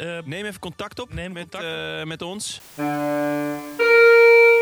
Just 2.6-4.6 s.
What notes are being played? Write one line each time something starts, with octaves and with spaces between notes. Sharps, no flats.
D3
A#4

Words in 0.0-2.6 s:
Eh, Neem even contact op Neem met, contact eh, met ons.